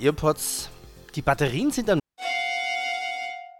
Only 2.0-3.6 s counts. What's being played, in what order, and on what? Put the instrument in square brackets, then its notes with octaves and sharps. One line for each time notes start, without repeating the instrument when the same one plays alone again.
[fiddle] F5 F#5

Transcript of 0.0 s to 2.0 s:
Earpods, die Batterien sind dann